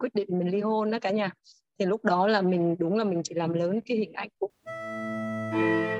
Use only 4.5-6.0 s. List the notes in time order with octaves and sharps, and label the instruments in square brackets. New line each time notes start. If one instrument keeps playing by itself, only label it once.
[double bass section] A2 [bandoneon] E5
[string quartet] F3 A3 [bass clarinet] E4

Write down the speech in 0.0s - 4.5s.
quyết định mình ly hôn đó cả nhà thì lúc đó là mình đúng là mình chỉ làm lớn cái hình ảnh của